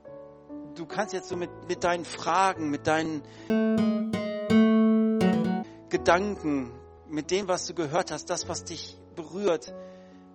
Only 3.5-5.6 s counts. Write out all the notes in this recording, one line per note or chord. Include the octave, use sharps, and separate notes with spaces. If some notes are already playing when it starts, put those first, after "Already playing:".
Already playing: A3
G#3
G#3
A3
F#3
E3
F#3